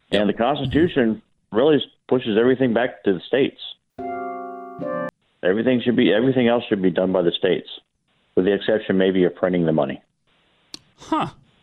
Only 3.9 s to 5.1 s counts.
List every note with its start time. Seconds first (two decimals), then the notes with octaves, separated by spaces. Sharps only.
3.98 C4 F#4 G4 F5
4.79 F3 B3 C#4 D4 C5 D5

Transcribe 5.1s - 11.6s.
Everything should be everything else should be done by the states, with the exception maybe of printing the money. Huh.